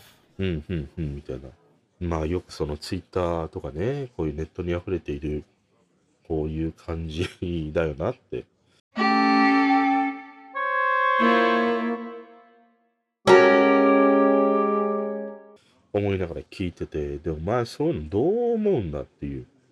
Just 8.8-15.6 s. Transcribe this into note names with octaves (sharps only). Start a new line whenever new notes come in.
A3 C#4 G4 A4
G5
C5 C#5
A#3 E4 F4
G#3 C#4 F#4 G4 A4 A#4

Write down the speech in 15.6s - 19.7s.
思いながら聞いてて、でもまあそういうのどう思うんだっていう